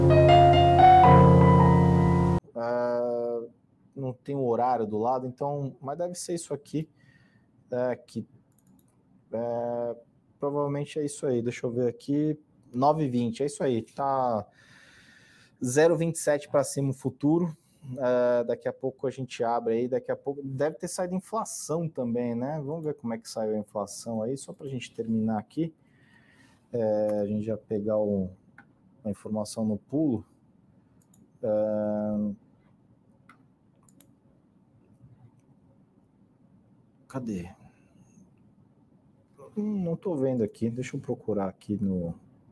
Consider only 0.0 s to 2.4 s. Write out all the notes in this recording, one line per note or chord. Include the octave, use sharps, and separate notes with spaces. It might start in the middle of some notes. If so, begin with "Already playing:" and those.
Already playing: F2 C#3 F3
D#5
F5
F5
F#5
F2 C#3 F3 A#3 B5
B5
A#5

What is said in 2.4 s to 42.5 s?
Uh, não tem o horário do lado, então... Mas deve ser isso aqui. É, que, é, provavelmente é isso aí. Deixa eu ver aqui. 9,20, é isso aí. Tá 0,27 para cima o futuro. Uh, daqui a pouco a gente abre aí, daqui a pouco deve ter saído inflação também, né? Vamos ver como é que saiu a inflação aí, só para a gente terminar aqui. É, a gente já pegar o, a informação no pulo. Uh, cadê? Não estou vendo aqui, deixa eu procurar aqui no.